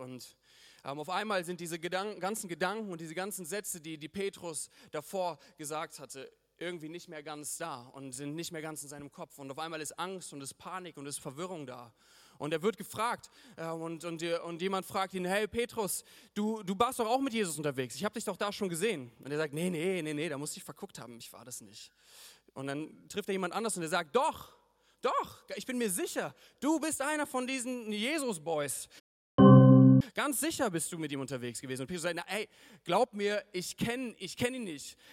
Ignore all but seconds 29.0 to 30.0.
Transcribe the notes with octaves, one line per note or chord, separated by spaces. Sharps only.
C3 G3 C4 C5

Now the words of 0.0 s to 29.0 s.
Und ähm, auf einmal sind diese Gedanken, ganzen Gedanken und diese ganzen Sätze, die, die Petrus davor gesagt hatte, irgendwie nicht mehr ganz da und sind nicht mehr ganz in seinem Kopf. Und auf einmal ist Angst und ist Panik und ist Verwirrung da. Und er wird gefragt äh, und, und, und jemand fragt ihn, hey Petrus, du, du warst doch auch mit Jesus unterwegs. Ich habe dich doch da schon gesehen. Und er sagt, nee, nee, nee, nee, da musste ich verguckt haben. Ich war das nicht. Und dann trifft er jemand anders und er sagt, doch, doch, ich bin mir sicher, du bist einer von diesen Jesus-Boys.